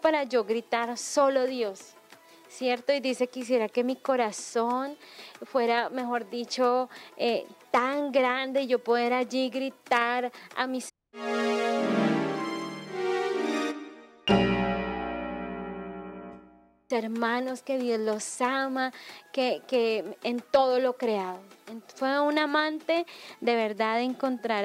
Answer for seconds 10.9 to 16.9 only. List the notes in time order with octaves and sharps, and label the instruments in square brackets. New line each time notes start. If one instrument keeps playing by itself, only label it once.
[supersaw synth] A#3 G#4 C#5 D#5 F5
D#3 G3 A3 C#4 E4 G4
C6
F#4 G4 A#4
A#3 D4 D#4 D6 D#6 A#6
[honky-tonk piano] B1 G3 F7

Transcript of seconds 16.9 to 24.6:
hermanos que Dios los ama, que, que en todo lo creado. Fue un amante de verdad encontrar